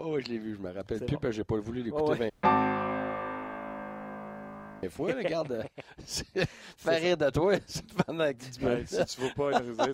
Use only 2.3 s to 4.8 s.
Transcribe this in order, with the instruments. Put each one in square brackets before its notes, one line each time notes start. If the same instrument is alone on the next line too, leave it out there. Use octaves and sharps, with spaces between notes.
[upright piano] G#1 C4 F#4 A5 D6